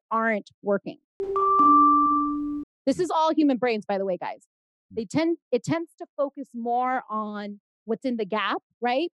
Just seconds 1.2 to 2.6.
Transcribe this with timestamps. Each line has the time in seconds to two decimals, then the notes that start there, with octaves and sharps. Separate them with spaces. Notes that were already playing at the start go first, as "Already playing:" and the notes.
Already playing: G4
1.36 D6
1.59 D4 D6
2.06 D4